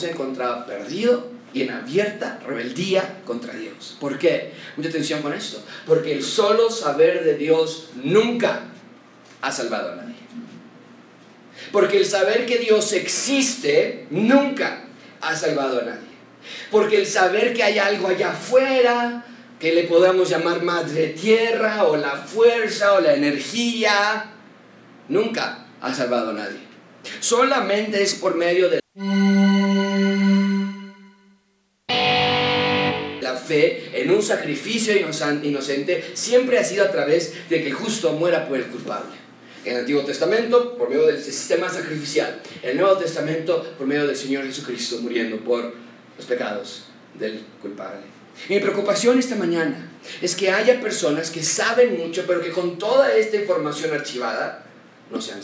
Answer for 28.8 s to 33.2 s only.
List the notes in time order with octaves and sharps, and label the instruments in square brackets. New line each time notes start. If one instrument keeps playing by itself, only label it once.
[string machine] G3 B5 F#6 C7
[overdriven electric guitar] D3 B3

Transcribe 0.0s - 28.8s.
se encontraba perdido y en abierta rebeldía contra Dios. ¿Por qué? Mucha atención con esto. Porque el solo saber de Dios nunca ha salvado a nadie. Porque el saber que Dios existe nunca ha salvado a nadie. Porque el saber que hay algo allá afuera, que le podamos llamar madre tierra o la fuerza o la energía, nunca ha salvado a nadie. Solamente es por medio de